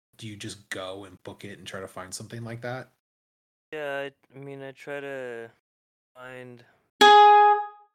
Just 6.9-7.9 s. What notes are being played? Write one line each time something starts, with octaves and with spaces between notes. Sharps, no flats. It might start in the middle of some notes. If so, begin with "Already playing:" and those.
G#4